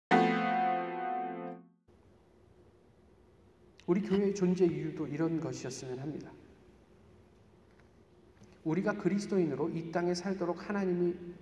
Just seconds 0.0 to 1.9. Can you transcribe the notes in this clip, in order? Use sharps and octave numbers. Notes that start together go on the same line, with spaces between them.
F3 A3 B3 C4 F#4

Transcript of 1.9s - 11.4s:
우리 교회의 존재 이유도 이런 것이었으면 합니다. 우리가 그리스도인으로 이 땅에 살도록 하나님이